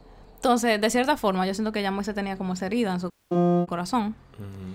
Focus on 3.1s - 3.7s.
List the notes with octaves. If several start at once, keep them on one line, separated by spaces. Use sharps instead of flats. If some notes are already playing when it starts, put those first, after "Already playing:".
F3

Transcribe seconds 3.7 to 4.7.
corazón.